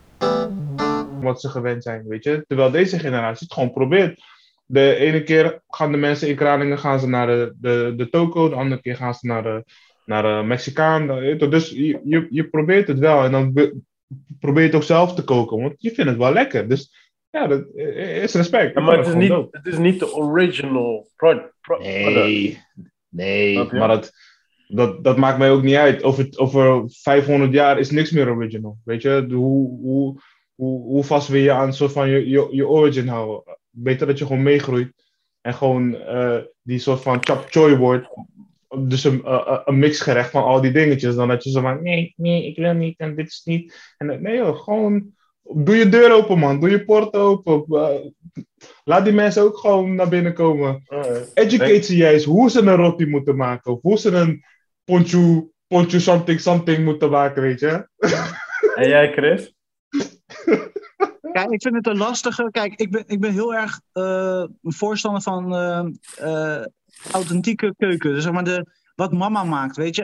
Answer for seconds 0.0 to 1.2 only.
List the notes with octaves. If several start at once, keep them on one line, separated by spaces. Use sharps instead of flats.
E3 G3 A3 B3 E4
G3
D3
C#3
D3 A3 D4
B2
C#3